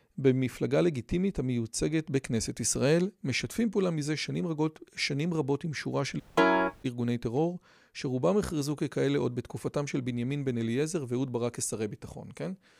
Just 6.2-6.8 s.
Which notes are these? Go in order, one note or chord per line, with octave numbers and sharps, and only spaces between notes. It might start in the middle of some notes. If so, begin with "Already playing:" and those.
F#3 C#4 E4 A#4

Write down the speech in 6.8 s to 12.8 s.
ארגוני טרור, שרובם הכרזו ככאלה עוד בתקופתם של בנימין בן אליעזר ואהוד ברק כשרי ביטחון, כן?